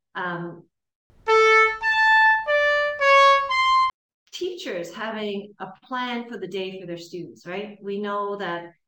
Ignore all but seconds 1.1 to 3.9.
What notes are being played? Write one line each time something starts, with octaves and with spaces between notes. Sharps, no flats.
A4
A5
D5
C#5
C6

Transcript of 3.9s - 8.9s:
teachers having a plan for the day for their students, right? We know that